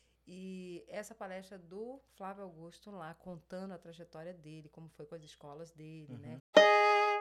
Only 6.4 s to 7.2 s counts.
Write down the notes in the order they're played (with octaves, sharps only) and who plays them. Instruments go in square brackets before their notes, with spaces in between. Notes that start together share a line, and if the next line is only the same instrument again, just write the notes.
[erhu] G#4 [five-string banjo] D#5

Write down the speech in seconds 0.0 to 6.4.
E essa palestra do Flávio Augusto lá, contando a trajetória dele, como foi com as escolas dele, né?